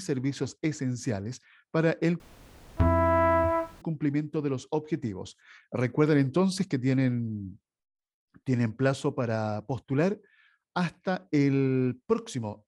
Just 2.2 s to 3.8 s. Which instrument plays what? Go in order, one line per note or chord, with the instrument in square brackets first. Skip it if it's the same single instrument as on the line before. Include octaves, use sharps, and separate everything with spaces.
[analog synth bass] F2 [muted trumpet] E4